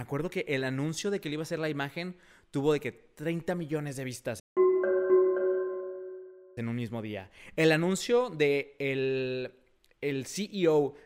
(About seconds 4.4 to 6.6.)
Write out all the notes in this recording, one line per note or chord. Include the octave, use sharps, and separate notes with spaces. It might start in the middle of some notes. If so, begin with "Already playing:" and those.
F#4
C#5
F#4
C#5